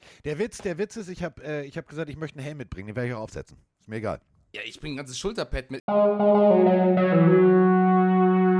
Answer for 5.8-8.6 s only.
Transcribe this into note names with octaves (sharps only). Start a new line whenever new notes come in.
G#3
G#3
G#3
F#3
F#3
F#3
E3
F#3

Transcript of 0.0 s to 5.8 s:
Der Witz, der Witz ist, ich habe äh, ich hab gesagt, ich möchte einen Helm mitbringen, den werde ich auch aufsetzen. Ist mir egal. Ja, ich bringe ein ganzes Schulterpad mit.